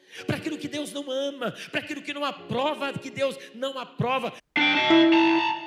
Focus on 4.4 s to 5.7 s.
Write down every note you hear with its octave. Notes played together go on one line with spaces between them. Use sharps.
D4 G5
D#5 A5
E4
A5 A#5